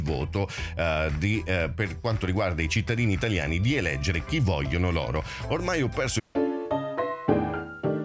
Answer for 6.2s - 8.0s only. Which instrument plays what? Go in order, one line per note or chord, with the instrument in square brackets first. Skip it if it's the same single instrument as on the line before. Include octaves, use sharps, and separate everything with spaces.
[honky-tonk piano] C#4 D4 F4 A4
C#3 D#5 A5
B4 E5 C6 A#6
E2 A2 D#3 D4 G#4 G5
F6
D#3 A3 D4 G4